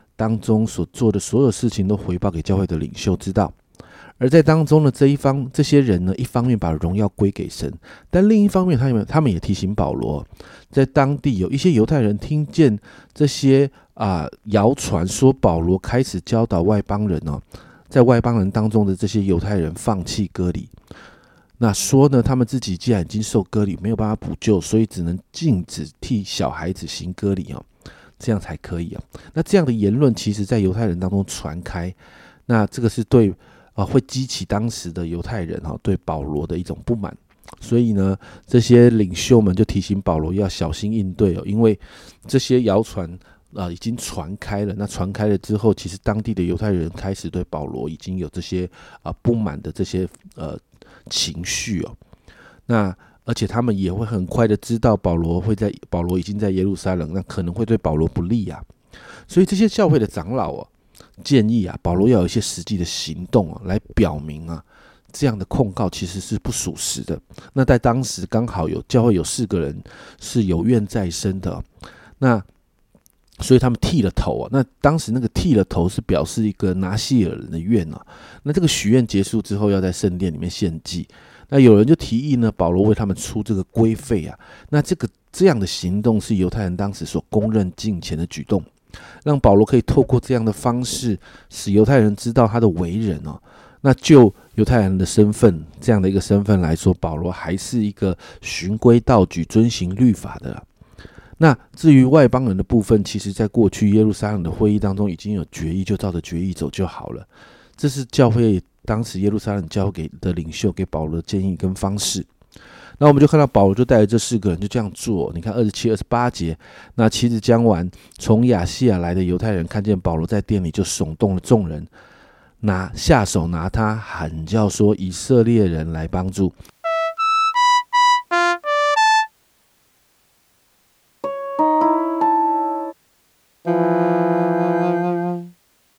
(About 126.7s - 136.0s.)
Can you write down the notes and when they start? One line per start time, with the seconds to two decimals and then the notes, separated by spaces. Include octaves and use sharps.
126.85 E5
127.19 E6
127.55 B5
127.94 B5
128.32 F4
128.66 D5
128.96 A5
131.24 C#5
131.59 D#4
131.81 E4
132.21 A5
133.67 E3 F3